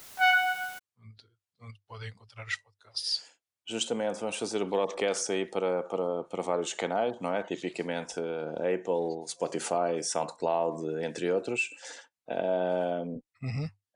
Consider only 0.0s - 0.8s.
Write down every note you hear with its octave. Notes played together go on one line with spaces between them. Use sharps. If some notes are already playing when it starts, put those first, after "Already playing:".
F#5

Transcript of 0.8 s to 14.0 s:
onde, onde podem encontrar os podcasts. Justamente, vamos fazer o broadcast aí para, para, para vários canais, não é? Tipicamente uh, Apple, Spotify, SoundCloud, entre outros. Uh, uhum.